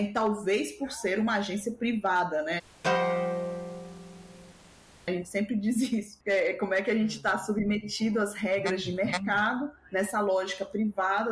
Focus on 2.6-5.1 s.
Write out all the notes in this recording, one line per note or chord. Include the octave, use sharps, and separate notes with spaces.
F3 G3 G4 C5 D#5 F#5